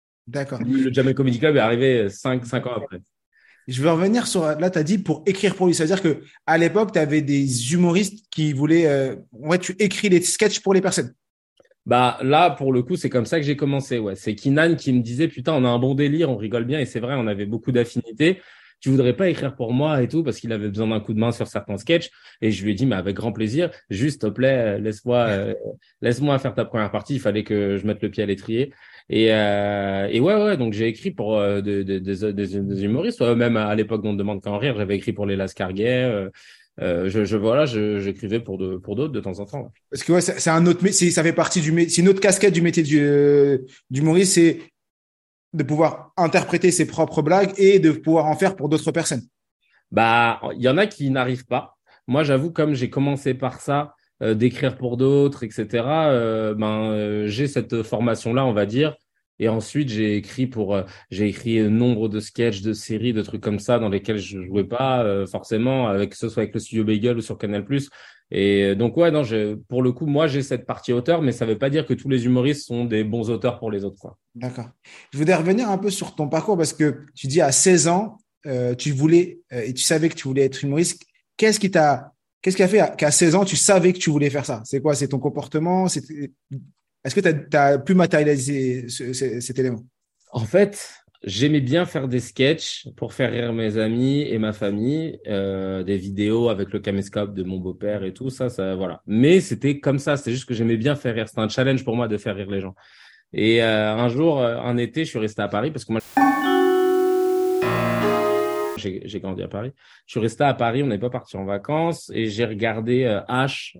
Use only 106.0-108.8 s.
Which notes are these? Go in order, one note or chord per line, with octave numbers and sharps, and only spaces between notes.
C#4 C#6 A6
E4 F#4 F#5
A#1 A#2 D#5
D#4 F4 G#4